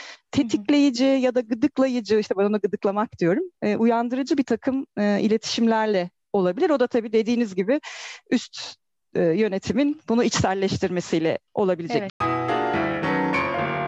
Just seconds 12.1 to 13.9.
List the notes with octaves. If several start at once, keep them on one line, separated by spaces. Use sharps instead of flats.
B2 E4 G#5 D#6
A#3 D4 F4 F#4 G#4
D2 G3 E4
D#3 F#3 C#4 A4 B4
F#1 F2 C#5 C6 C#7 D7
D1 A#3 F5